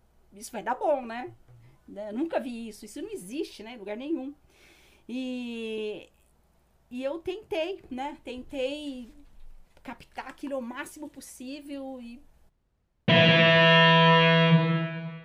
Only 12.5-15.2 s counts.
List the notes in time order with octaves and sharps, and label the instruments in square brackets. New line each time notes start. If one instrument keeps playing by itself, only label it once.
[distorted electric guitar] E3 E4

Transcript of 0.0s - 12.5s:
isso vai dar bom, né? Eu nunca vi isso, isso não existe, né? Em lugar nenhum. E, e eu tentei, né? Tentei captar aquilo o máximo possível e